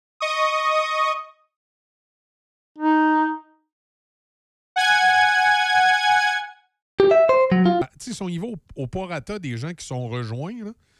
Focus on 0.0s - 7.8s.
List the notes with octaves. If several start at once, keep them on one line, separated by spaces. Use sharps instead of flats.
D#5 C#6 D#6
D#4
F#5 G#5 G#6
G4
E5
C5
F#3
F4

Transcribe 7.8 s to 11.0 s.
tu sais, sont niveau au, prorata des gens qui sont rejoints.